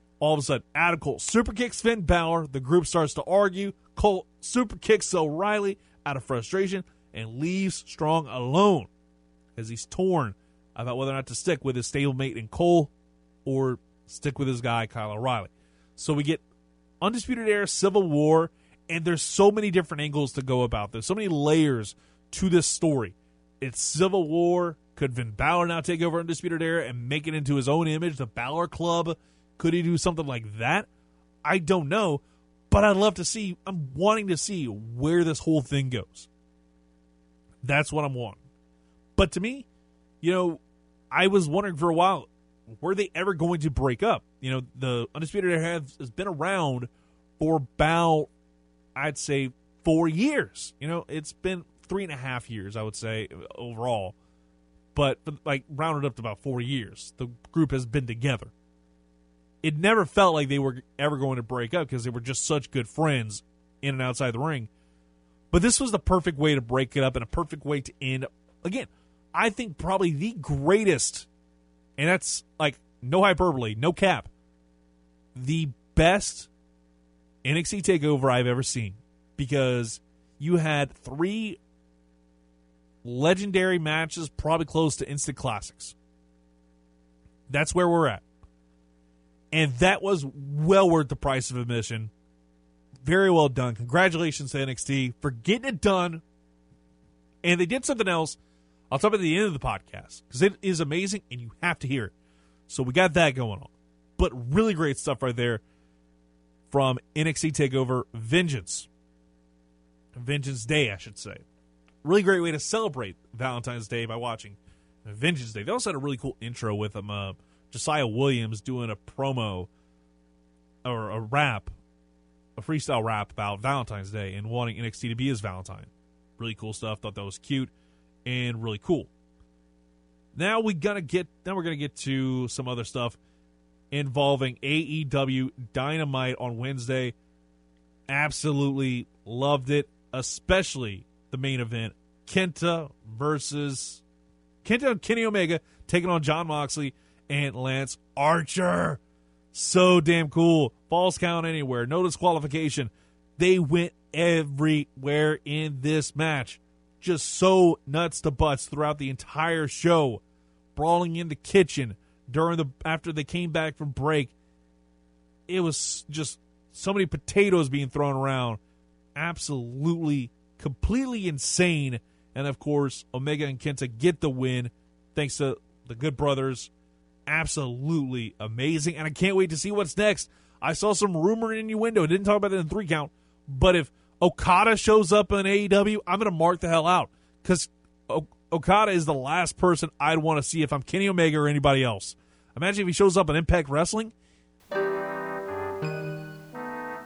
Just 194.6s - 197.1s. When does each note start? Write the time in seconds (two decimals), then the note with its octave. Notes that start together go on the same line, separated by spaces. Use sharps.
194.71 E3 G3 C4 D#4 G4 D5
195.47 F#2 D4 G#4
195.82 D#3 F#6 D#7
196.54 A3 B3 D#4